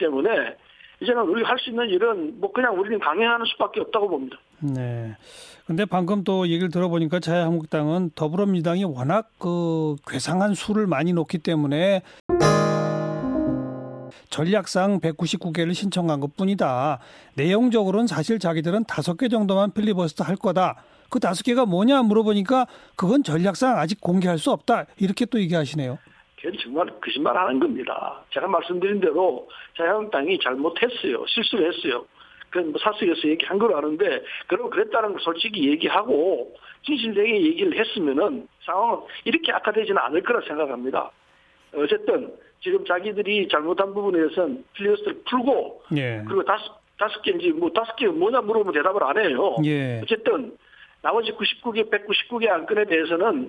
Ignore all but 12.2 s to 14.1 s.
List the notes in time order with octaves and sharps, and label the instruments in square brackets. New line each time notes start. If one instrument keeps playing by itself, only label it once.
[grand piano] F4
[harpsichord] A#2 G#3 F4 G#4 [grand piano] D#3 D#4
[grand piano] C4
D#4
C3 C4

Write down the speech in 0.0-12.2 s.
때문에 이제는 우리가 할수 있는 일은 뭐 그냥 우리는 강행하는 수밖에 없다고 봅니다. 네. 근데 방금 또 얘기를 들어보니까 자유한국당은 더불어민주당이 워낙 그 괴상한 수를 많이 놓기 때문에